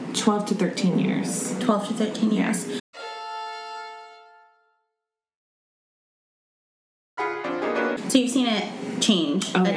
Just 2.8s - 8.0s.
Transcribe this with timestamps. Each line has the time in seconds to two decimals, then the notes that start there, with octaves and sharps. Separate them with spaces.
2.94 A4 F5
7.17 F4 G#4 F#5 B5 F6
7.44 F3 C4 D4
7.62 A#3 B3 D#4 G4 G#4
7.75 A#3 B3 C#4 D4 F#4 B4